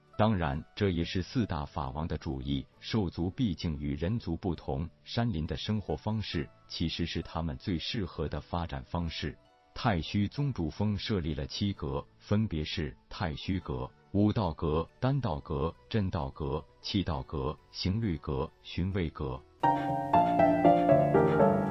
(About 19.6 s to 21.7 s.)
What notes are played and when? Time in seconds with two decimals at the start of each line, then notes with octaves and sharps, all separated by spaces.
19.63 C#3 G5 A#5
19.88 C#3
20.13 A#1 F5 A5
20.38 A#1 E5 G5
20.64 F3 D5 F5
20.89 D2 C#5 E5
21.14 A1 G4 A#4
21.32 A#4
21.39 G2 A4 C#5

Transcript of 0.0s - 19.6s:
当然，这也是四大法王的主意。兽族毕竟与人族不同，山林的生活方式其实是他们最适合的发展方式。太虚宗主峰设立了七阁，分别是太虚阁、武道阁、丹道阁、震道阁、气道阁、行律阁、寻味阁，